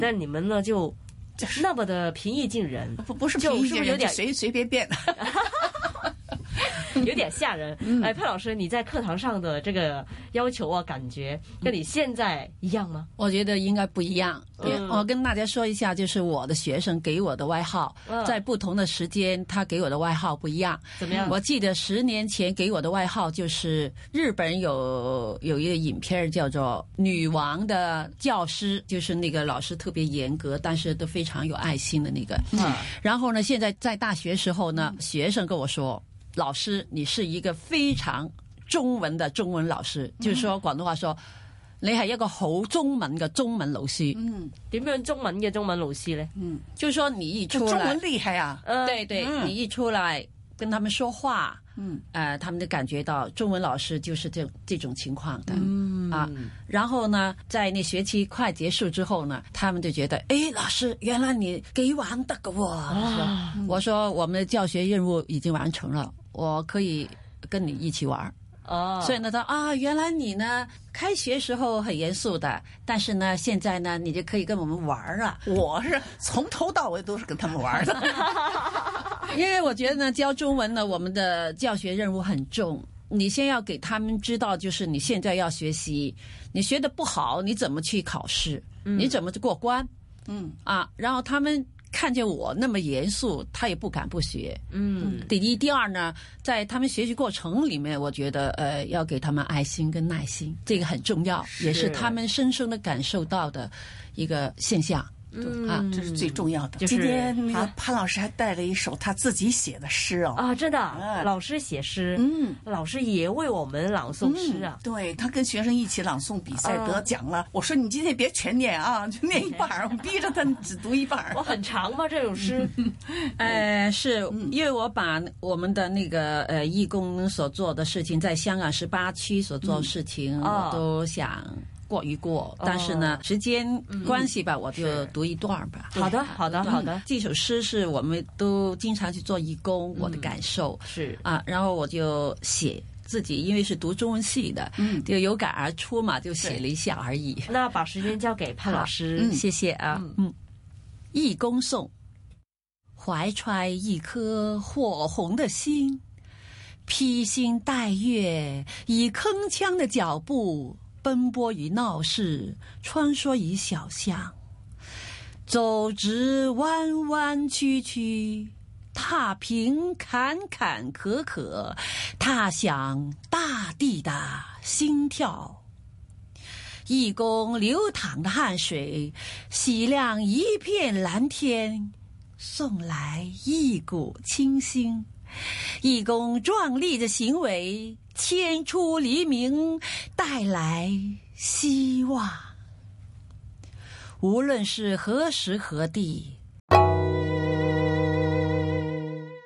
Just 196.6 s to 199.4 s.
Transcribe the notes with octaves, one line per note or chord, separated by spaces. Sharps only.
F#2 D#3 F#4 B4 E5 G#5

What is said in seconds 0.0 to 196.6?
嗯但你们呢就就是那么的平易近人，不不是就平易近人，是不是有点就随随便便。有点吓人。嗯哎，潘老师，你在课堂上的这个要求啊，感觉跟你现在一样吗？我觉得应该不一样。嗯我跟大家说一下，就是我的学生给我的外号，嗯在不同的时间，他给我的外号不一样。怎么样？我记得十年前给我的外号就是日本有有一个影片叫做《女王的教师》，就是那个老师特别严格，但是都非常有爱心的那个。嗯然后呢，现在在大学时候呢，学生跟我說：老师，你是一个非常中文的中文老師，就是说广东话说，你係一个好中文嘅中文老师。嗯點樣中文嘅中文老师呢？嗯，就是說你一出來中文，厉害啊！呃，對對，嗯你一出来跟他们说话，嗯呃，他们就感觉到中文老师就是这这种情况的。嗯啊，然后呢，在那学期快结束之后呢，他们就觉得，誒，老师，原来你幾玩得㗎喎。啊我说我们的教学任务已经完成了，我可以跟你一起玩。哦，所以呢，他啊，原来你呢开学时候很严肃的，但是呢，现在呢，你就可以跟我们玩啊。我是从头到尾都是跟他们玩的。因为我觉得呢，教中文呢，我们的教学任务很重。你先要给他们知道，就是你现在要学习，你学的不好，你怎么去考試？你怎么过关？嗯啊，然后他們看见我那么严肃，他也不敢不学。嗯第一、第二呢，在他们学习过程里面，我觉得呃，要给他们爱心跟耐心，这个很重要，也是他们深深的感受到的一个现象。嗯啊这是最重要的。今天那个啊潘老师还带了一首他自己写的诗哦。啊，真的老师写诗，嗯，老师也为我们朗诵诗啊。对他跟学生一起朗诵比赛啊得奖了。我说你今天别全念啊，就念一半儿，我逼着他只读一半儿我，。很长吗？这首诗？呃，是因为我把我们的那个呃义工所做的事情，在香港十八区所做事情，哦我都想过一过，但是呢，时间关系吧，我就读一段吧。好的，好的，好的，这首诗是我们都经常去做义工，我的感受。是。啊，然后我就写自己，因为是读中文系的，嗯。就有感而出嘛，就写了一下而已。那把时间交给潘老师。嗯，谢谢啊。嗯，义工颂，怀揣一颗火红的心，披星戴月，以铿锵的脚步奔波于闹市，穿梭于小巷，走直弯弯曲曲。踏平坎坎坷坷，踏响大地的心跳。义工流淌的汗水，洗亮一片蓝天，送来一股清新。义工壮丽的行为，牵出黎明，带来希望。无论是何时何地，